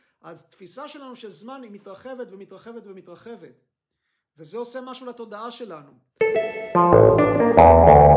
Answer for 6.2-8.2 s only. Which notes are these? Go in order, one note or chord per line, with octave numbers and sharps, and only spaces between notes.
A4
E5
F3
A1
D4
A#3
E2
D2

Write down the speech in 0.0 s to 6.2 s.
אז תפיסה שלנו של זמן היא מתרחבת ומתרחבת ומתרחבת. וזה עושה משהו לתודעה שלנו.